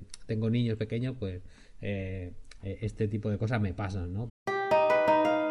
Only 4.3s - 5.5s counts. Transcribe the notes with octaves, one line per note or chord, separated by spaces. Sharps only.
G4
D#4
B4
D#4
F5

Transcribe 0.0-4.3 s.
tengo niños pequeños, pues eh, eh, este tipo de cosas me pasan, ¿no?